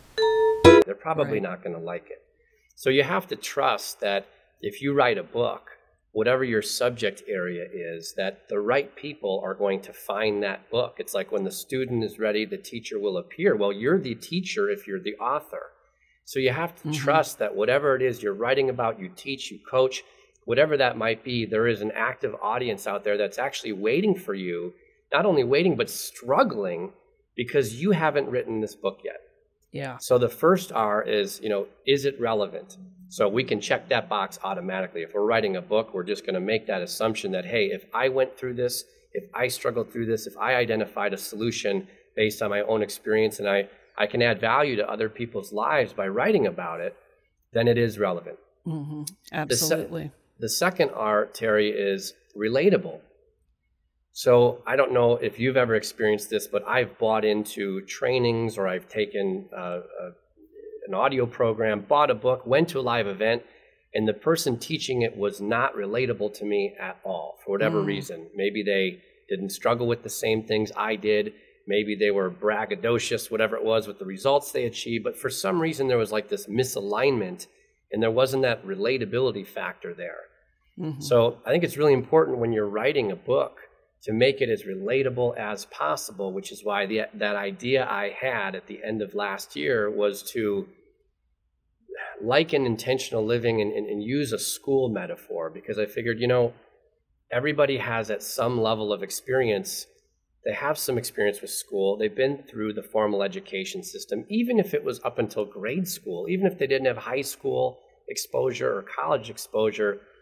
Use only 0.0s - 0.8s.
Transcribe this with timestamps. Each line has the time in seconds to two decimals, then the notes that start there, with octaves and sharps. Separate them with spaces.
0.18 A4 A#5
0.64 E4 F4 G#4 B4